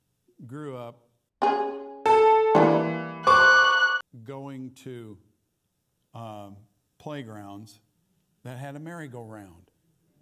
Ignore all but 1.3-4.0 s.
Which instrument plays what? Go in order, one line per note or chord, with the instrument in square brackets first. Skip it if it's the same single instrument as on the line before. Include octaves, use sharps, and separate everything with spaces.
[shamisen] C#4 G#4
[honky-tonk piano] A4
[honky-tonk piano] E3 [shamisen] G3 G#3 A#3
[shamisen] C5 [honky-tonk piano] C#6 D6 [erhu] F#6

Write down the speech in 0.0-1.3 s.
grew up